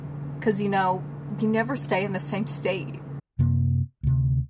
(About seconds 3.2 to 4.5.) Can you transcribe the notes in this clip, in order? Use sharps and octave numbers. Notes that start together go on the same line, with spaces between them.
F#2 C3 A#3
D2 C3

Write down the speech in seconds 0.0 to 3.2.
because you know you never stay in the same state